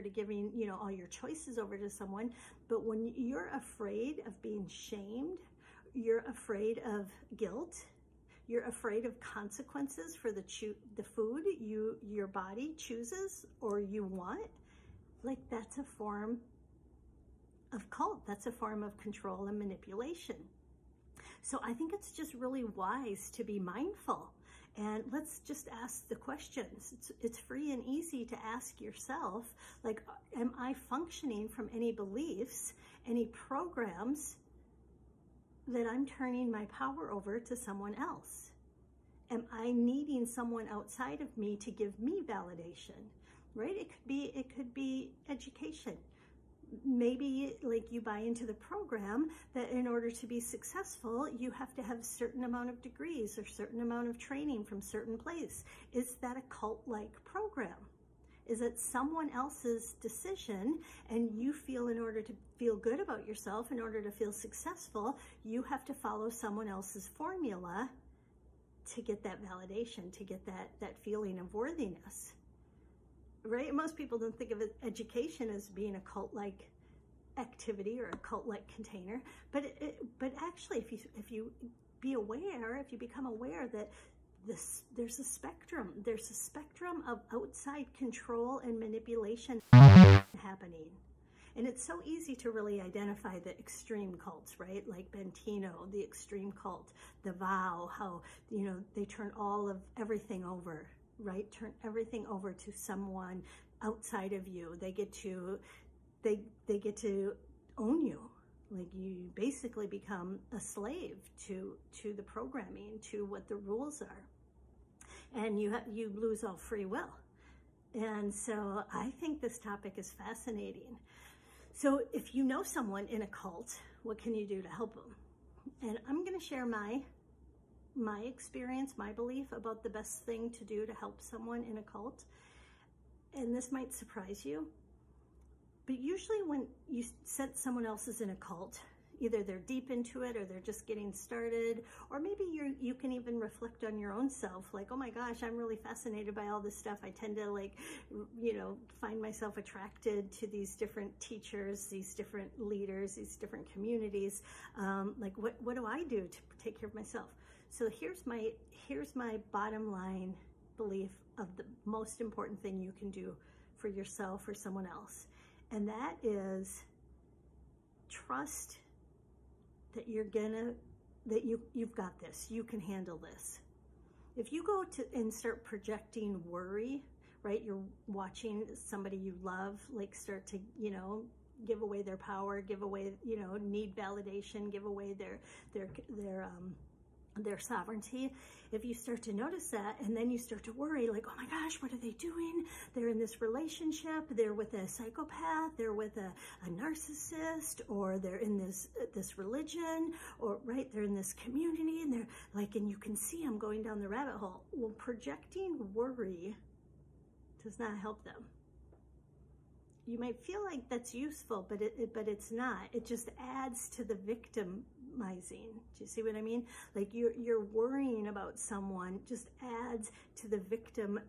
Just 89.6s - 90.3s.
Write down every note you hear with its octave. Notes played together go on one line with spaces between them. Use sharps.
B2
C#3
G2
F#3
G2